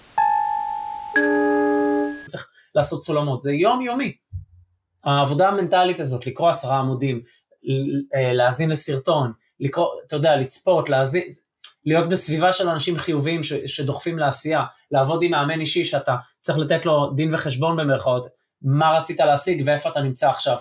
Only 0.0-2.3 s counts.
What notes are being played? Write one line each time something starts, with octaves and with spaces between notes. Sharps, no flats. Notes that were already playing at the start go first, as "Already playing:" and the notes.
G#5 A5
D4 G#4 G#6